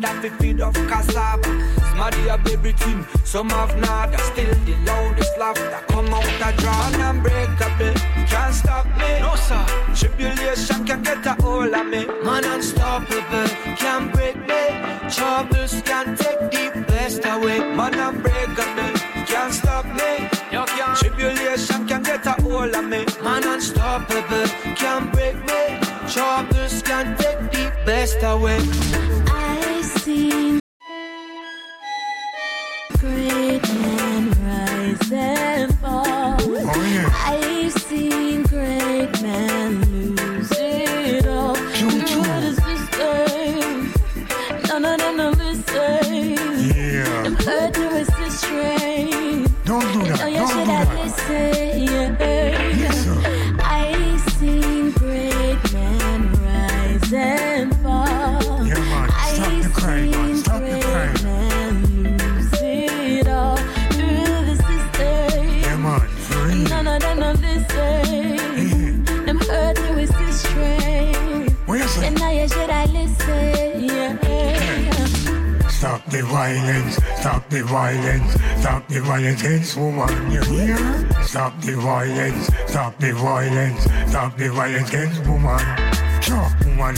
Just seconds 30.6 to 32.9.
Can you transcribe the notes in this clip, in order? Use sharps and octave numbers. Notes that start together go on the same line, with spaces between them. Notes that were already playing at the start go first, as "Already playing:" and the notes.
E4 B5
G#6
G#5 B6
D#5 D6